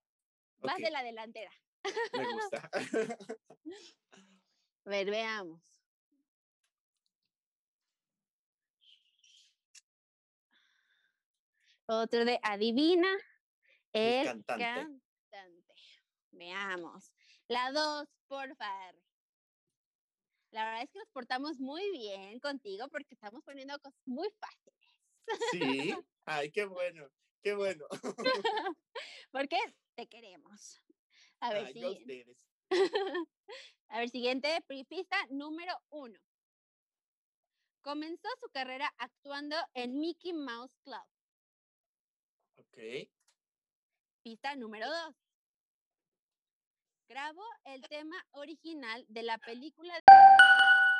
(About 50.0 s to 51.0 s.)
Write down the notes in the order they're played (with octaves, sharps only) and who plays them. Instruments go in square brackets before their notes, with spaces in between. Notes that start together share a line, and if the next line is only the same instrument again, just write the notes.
[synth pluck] G5
F#6
F#6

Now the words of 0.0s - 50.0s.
vas Ok, de la delantera. Me gusta. A ver, veamos. Otro de adivina el, cantante. cantante. Veamos. La dos, por favor. La verdad es que nos portamos muy bien contigo porque estamos poniendo cosas muy fáciles. Sí. Ay, qué bueno. Qué bueno. Porque te queremos. A ver, siguiente. A ver, siguiente, número uno. Comenzó su carrera actuando en Mickey Mouse Club. Ok. Pista número dos. Grabó el tema original de la película